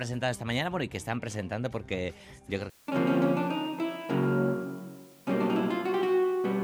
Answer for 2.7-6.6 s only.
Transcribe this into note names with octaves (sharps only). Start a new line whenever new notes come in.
D4
D2 C3 F3 A#3 C#4
C#4
C#4
D4
D#4
E4
C#2 C#3 F#3 A#3
B1 B2 G3 A#3 C#4
D4
D#4
E4
F4
F#4
G4
F#4
B2 G3 B3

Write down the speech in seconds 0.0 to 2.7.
presentado esta mañana bueno, y que están presentando porque yo creo